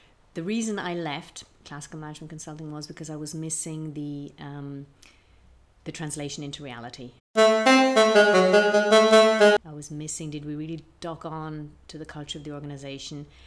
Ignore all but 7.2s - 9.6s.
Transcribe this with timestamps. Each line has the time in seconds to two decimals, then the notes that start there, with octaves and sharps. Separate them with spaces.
7.37 A3
7.66 C4
7.96 A3
8.15 G#3
8.33 F#3
8.53 G#3
8.73 G#3
8.91 A3
9.12 A3
9.40 G#3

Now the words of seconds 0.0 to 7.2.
The reason I left classical management consulting was because I was missing the um, the translation into reality.